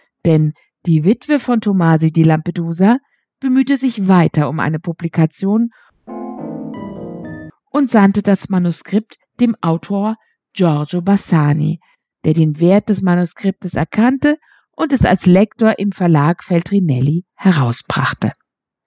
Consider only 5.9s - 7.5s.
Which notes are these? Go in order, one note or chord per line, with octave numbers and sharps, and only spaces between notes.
A3 B3 C4 F4 F#5 G#5
D#3 E3 A3 C4 D4 D#4
G#1 D2 A2 G3 G#3 B5
D#3 F3 G#3 A#3
G#1 E2 D#4 D#5 A6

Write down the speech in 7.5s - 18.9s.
und sandte das Manuskript dem Autor Giorgio Bassani, der den Wert des Manuskriptes erkannte und es als Lektor im Verlag Feltrinelli herausbrachte.